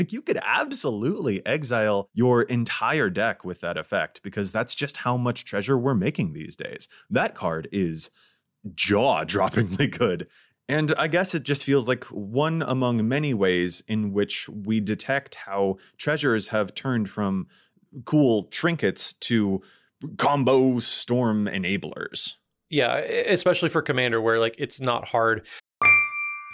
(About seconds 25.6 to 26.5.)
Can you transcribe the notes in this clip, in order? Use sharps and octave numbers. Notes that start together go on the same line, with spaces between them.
D6 C7 D7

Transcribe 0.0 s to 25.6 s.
like you could absolutely exile your entire deck with that effect because that's just how much treasure we're making these days. That card is jaw droppingly good. And I guess it just feels like one among many ways in which we detect how treasures have turned from cool trinkets to combo storm enablers. Yeah, especially for Commander, where like it's not hard.